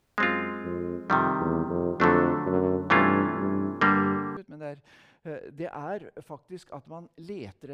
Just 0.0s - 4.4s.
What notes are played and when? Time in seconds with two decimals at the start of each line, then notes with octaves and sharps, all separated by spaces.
0.18 F#2 G#3 C4 F4
0.64 F2
1.09 F2 C3 D#3 G3
1.40 E2
1.69 F2
2.00 F2 D3 F#3 A3 D4
2.46 F#2
2.90 G2 C3 E3 A3 C#4 F4
3.36 G2
3.81 G2 D3 G3 A#3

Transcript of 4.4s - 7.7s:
ut, men det er, det er, faktisk at man leter